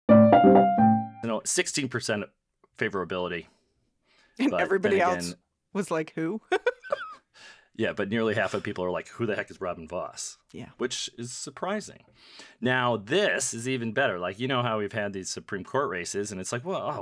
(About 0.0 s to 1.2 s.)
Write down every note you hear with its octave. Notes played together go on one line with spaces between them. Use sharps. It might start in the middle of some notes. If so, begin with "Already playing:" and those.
A2 D5
F5
G3 C4
F5
A2 G5